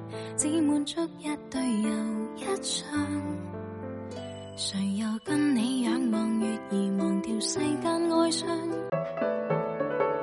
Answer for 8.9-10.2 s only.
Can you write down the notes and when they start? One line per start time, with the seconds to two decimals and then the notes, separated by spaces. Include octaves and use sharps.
8.92 E2 C#5 E5
9.17 E5
9.21 A3 B4 D5
9.50 E2 A4 C#5
9.79 D3 C#5
9.90 B4
10.00 A4 C#5